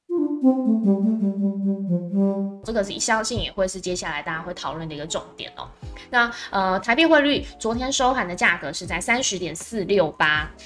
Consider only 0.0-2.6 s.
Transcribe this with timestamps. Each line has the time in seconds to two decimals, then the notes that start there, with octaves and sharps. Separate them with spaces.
0.10 F4
0.18 D4
0.42 C4
0.65 A3
0.84 G3
1.03 A3
1.20 G3
1.38 G3
1.62 G3
1.87 F3
2.10 G3